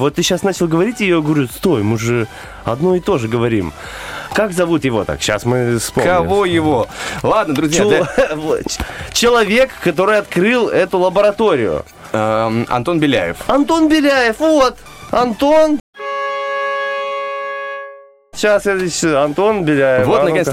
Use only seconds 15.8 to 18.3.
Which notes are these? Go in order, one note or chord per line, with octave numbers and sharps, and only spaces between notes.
G#4 C#5